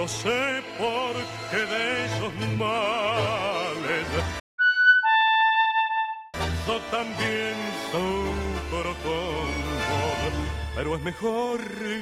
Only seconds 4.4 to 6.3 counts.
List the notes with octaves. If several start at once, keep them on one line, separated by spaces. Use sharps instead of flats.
F#6
A5